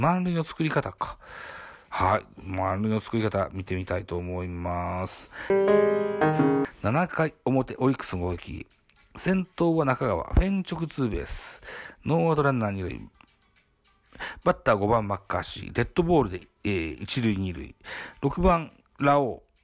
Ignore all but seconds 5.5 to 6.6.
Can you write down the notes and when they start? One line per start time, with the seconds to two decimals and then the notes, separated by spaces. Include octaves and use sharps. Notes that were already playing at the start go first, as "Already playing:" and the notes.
Already playing: G3
5.68 G#3
6.21 D#3
6.39 C#3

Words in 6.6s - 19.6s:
7回表、オリックスの攻撃。先頭は中川、フェン直ツーベース。ノーアウトランナー2塁。バッター5番マッカーシー。デッドボールで、えー、1塁2塁。6番ラオ